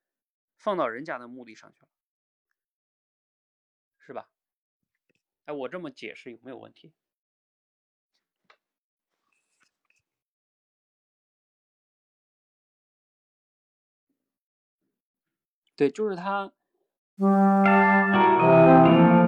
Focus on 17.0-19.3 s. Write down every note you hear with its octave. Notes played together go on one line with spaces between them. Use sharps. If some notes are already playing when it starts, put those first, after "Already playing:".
G3
F5 A5
E4 F#4 A#4
C3 E3 D#5
C4
F3 A3 A#3 F4